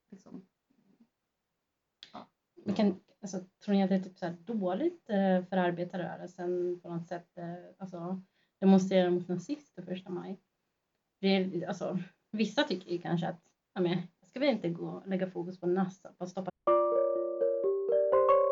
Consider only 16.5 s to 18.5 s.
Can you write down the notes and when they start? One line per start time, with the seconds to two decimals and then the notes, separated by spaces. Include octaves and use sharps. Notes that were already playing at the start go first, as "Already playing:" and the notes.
16.67 F4 D5 D6
16.92 A#4 C#5
17.16 F4
17.41 A#4 C#5
17.64 G4
17.89 A#4 D5
18.12 G4 C5 C6
18.29 C#5 C#6